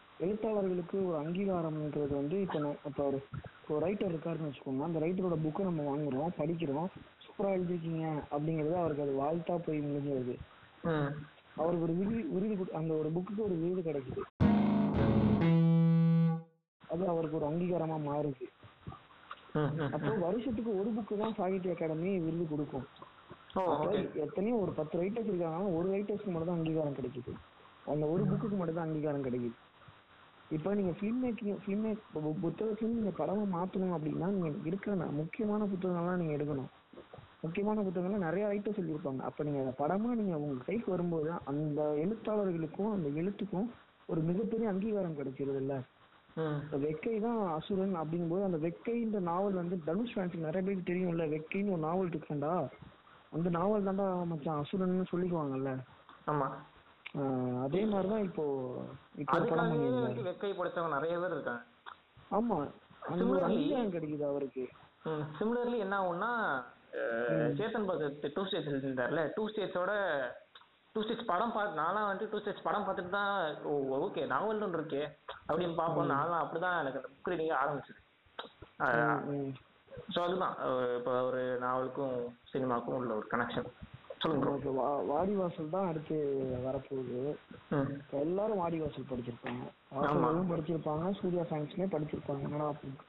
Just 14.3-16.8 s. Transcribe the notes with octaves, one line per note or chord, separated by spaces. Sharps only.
G#2 D#3 G#3 A#3
E1 C#2 A2
E3